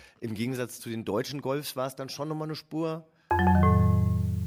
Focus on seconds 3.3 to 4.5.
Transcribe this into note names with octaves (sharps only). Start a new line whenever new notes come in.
F2
F#3
F2
D#3
A2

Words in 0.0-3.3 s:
im Gegensatz zu den deutschen Golfs war es dann schon nochmal eine Spur